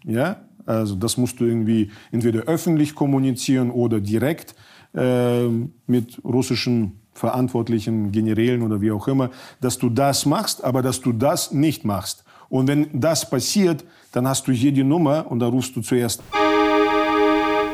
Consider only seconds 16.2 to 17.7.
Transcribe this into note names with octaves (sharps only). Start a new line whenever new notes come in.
D#4 G#4 D6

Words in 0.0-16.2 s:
Ja? Also das musst du irgendwie entweder öffentlich kommunizieren oder direkt äh, mit russischen Verantwortlichen, Generälen oder wie auch immer, dass du das machst, aber dass du das nicht machst. Und wenn das passiert, dann hast du hier die Nummer und da rufst du zuerst